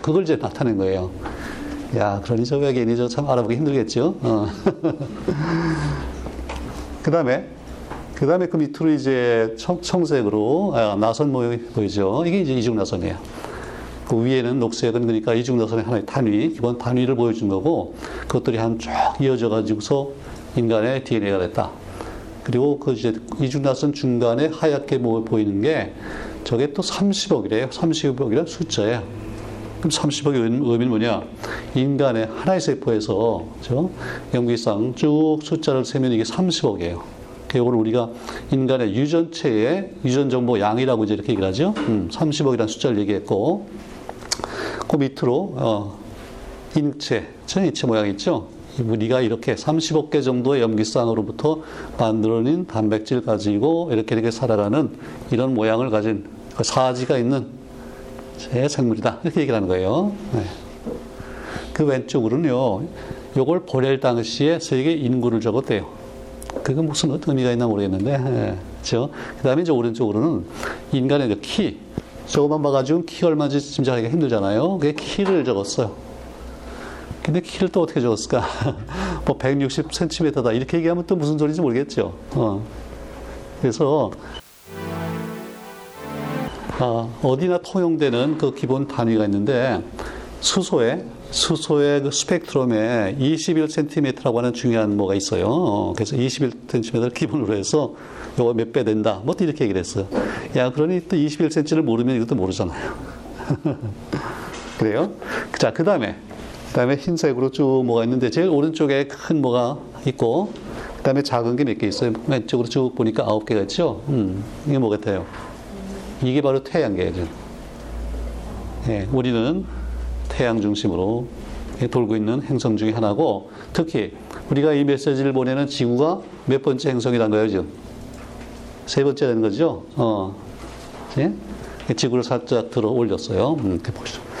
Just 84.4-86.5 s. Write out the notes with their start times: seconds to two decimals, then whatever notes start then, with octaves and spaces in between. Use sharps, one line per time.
84.63 F#2 E3 A3 G4 B4
85.28 F#4 A4
85.60 G4 B4
85.92 E2 D3 A3 C4 A4 C5